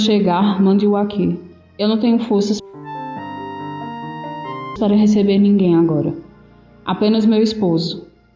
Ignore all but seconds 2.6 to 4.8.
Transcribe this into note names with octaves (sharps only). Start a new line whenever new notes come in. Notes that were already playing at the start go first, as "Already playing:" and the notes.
Already playing: G3
D3
A5
C4
G2 A#5
G3
D3
A#3
D#3
D4
C3 C6